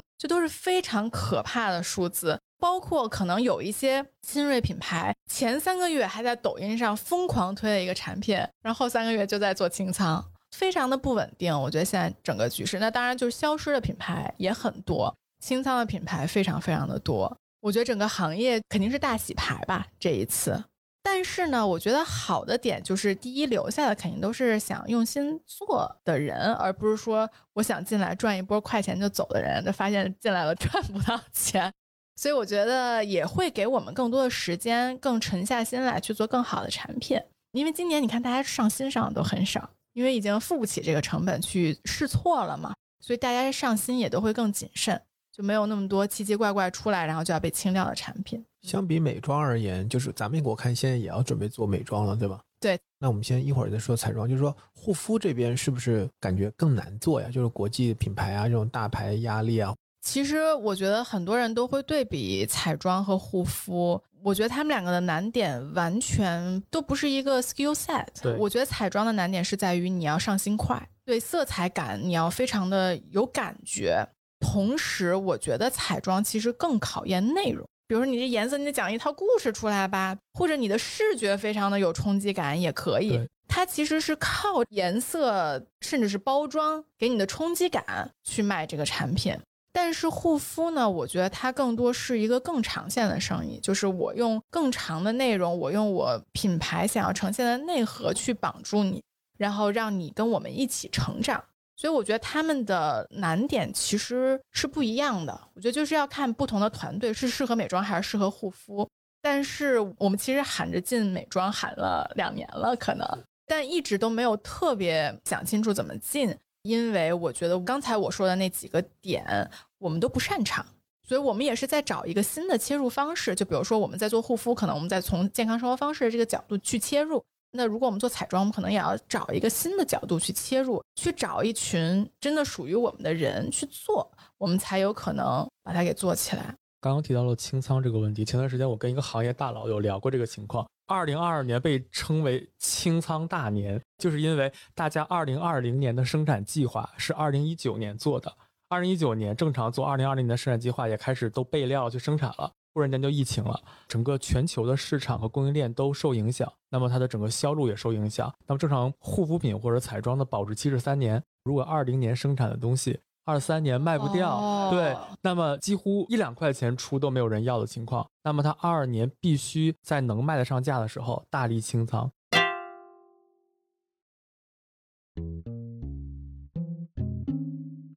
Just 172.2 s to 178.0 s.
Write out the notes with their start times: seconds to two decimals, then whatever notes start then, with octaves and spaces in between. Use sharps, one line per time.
172.33 F4 G4 E5 F5
175.17 E2
175.46 A#2
175.82 C#2
176.56 E3 F3
176.97 F2 B2 G#3
177.28 D#3 C4 C#4